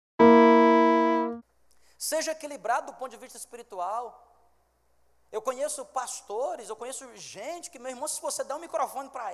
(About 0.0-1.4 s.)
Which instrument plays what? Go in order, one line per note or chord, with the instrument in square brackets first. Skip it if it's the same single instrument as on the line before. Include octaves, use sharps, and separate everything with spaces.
[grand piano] A#3 [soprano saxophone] E4